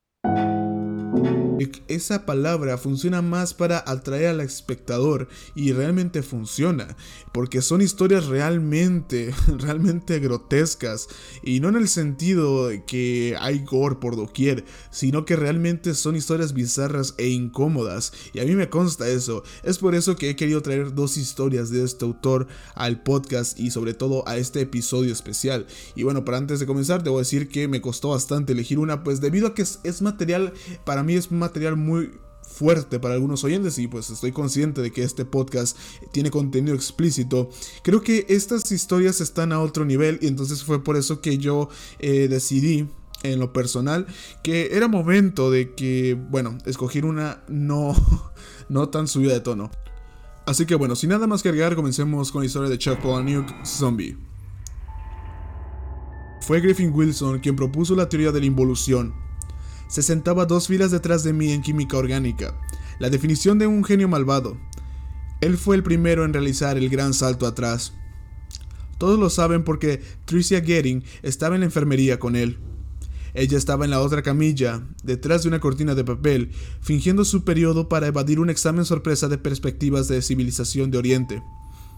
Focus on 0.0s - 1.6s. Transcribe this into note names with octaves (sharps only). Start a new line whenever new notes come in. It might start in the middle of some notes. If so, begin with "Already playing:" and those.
G#2 E3 G#3 F#5
E2 C3 F#3 A3